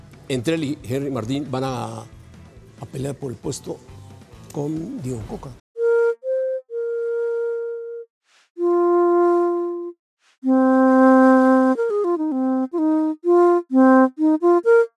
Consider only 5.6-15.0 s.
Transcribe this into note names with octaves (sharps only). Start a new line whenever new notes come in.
A#4
C5
A#4
F4
C4
A#4
G#4
F4
D#4
C4
F4
D#4
F4
C4
D#4
F4
A#4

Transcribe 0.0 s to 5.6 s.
entre él y Henry Martín van a, a pelear por el puesto con Diego Coca.